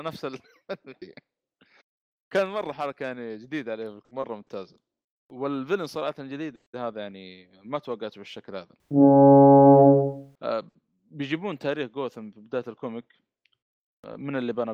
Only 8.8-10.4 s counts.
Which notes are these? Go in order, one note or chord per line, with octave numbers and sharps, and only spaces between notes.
C#3